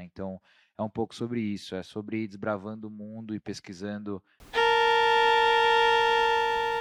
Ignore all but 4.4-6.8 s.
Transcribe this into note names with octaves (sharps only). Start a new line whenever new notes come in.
A#4 A5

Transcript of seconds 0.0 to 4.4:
Então, é um pouco sobre isso, é sobre ir desbravando o mundo e pesquisando